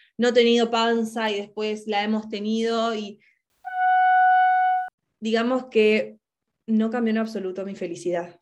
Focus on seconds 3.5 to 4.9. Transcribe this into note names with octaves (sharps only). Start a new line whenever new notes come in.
F#5